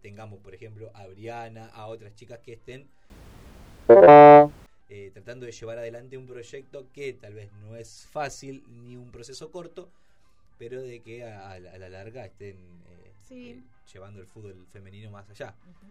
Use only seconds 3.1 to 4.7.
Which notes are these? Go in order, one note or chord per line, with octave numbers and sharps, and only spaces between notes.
A#2
G3
F2
D3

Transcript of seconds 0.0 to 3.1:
tengamos, por ejemplo, a Briana, a otras chicas que estén